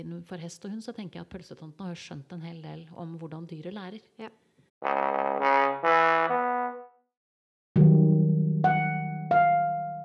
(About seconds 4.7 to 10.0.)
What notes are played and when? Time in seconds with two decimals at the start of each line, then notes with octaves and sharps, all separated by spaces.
4.83 C#2
5.40 C#3
5.84 E3
6.30 B3
7.76 D#3 F#3 G3
8.64 F#5
9.31 F5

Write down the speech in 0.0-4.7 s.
innenfor hest og hund så tenker jeg at pølsetanten har skjønt en hel del om hvordan dyret lærer. Ja.